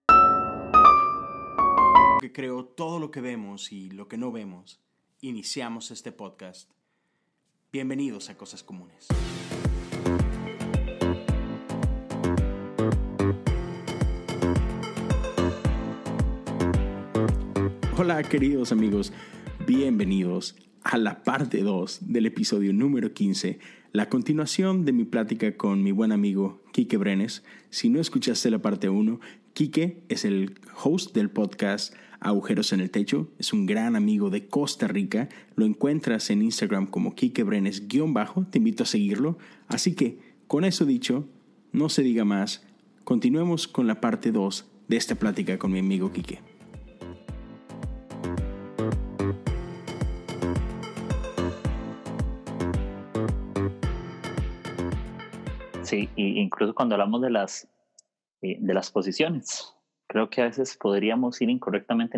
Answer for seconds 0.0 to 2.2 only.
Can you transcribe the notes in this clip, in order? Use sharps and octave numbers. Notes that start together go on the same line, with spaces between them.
E6
D#6
D6
C#6
C6
B5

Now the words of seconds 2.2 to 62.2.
que creó todo lo que vemos y lo que no vemos, iniciamos este podcast. Bienvenidos a Cosas Comunes. Hola queridos amigos, bienvenidos a la parte 2 del episodio número 15, la continuación de mi plática con mi buen amigo Quique Brenes. Si no escuchaste la parte 1, Quique es el host del podcast Agujeros en el Techo, es un gran amigo de Costa Rica, lo encuentras en Instagram como Quique Brenes-bajo, te invito a seguirlo. Así que, con eso dicho, no se diga más, continuemos con la parte 2 de esta plática con mi amigo Quique. Sí, incluso cuando hablamos de las, eh, de las posiciones, creo que a veces podríamos ir incorrectamente